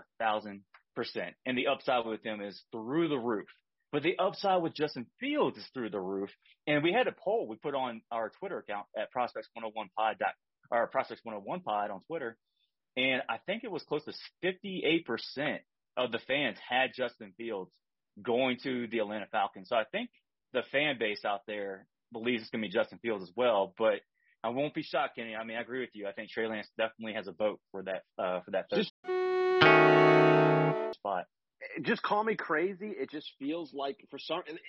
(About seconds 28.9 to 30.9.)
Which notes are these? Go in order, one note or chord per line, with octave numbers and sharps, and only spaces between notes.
F#4
D#3 A3 C#4 D#4